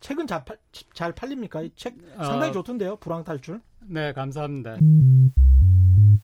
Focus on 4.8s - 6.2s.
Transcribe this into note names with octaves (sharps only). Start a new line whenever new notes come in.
D#3
C3
C2
F#2
G#2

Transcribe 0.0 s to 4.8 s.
책은 잘, 팔, 잘 팔립니까? 이 책 상당히 어, 좋던데요, 불황 탈출. 네, 감사합니다.